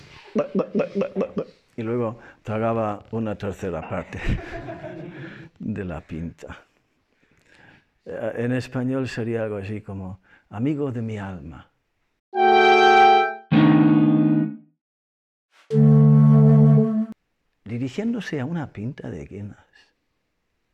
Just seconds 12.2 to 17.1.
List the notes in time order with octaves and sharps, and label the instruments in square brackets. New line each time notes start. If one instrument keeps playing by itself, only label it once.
[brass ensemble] A3 F#4 G#4 E5 G5
[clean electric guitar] D#3 A3 B3 C4 D4 D#4
[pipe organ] D3 [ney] A3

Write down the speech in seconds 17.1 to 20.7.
dirigiéndose a una pinta de Guinness.